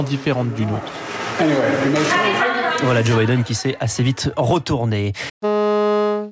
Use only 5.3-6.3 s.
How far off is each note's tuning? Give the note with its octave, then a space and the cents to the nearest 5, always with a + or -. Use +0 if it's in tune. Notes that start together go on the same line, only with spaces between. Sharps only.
G#3 +10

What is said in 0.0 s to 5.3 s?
différente du nôtre. Voilà Joe Biden qui s'est assez vite retourné.